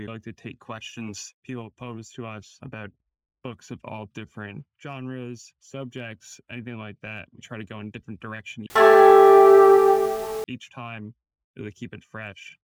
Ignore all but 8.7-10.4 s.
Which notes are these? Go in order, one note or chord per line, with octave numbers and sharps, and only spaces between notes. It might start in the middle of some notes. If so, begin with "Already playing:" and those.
A3 G4 G#5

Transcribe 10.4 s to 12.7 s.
each time, really keep it fresh,